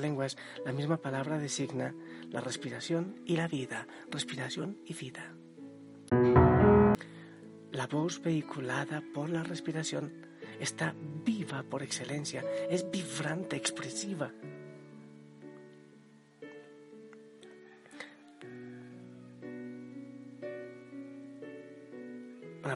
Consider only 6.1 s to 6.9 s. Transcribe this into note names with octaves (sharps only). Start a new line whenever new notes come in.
B2
B1
G#3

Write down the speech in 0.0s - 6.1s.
lenguas, la misma palabra designa la respiración y la vida, respiración y vida.